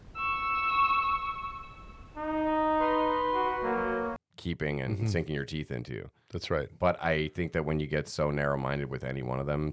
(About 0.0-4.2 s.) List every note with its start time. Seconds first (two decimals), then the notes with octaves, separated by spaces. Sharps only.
0.16 C#6 E6
2.17 D#4
2.80 B4 C6
3.33 F#4
3.63 F#3 A#3